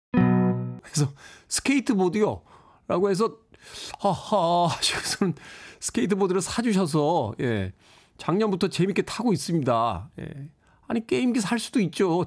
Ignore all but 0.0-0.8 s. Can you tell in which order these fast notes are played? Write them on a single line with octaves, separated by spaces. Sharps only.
B3 F#3 B2